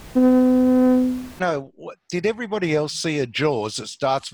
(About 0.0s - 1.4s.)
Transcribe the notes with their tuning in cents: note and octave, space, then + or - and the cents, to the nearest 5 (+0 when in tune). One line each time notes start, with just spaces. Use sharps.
B3 +45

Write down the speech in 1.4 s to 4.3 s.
know. What, did everybody else see a Jaws that starts